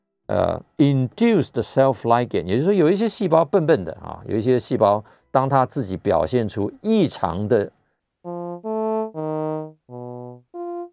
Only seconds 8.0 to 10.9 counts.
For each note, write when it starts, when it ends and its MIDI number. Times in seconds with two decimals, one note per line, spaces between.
8.25 8.54 53
8.65 9.05 57
9.15 9.68 51
9.90 10.35 47
10.54 10.83 65